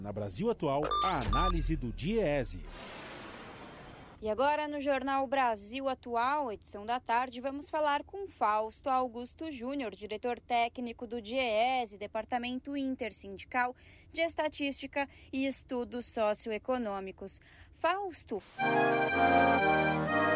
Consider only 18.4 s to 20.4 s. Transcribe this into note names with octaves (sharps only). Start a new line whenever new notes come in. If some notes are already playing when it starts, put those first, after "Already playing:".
C3 D#3 A#3 G5
G#5
G5
F2 C#3 F3 A#3
D#2 D#3 G3
G2 D#3 A#3 D#5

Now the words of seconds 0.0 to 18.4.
na Brasil Atual, a análise do DIEESE. E agora, no Jornal Brasil Atual, edição da tarde, vamos falar com Fausto Augusto Júnior, diretor técnico do DIEESE, Departamento Intersindical de Estatística e Estudos Socioeconômicos. Fausto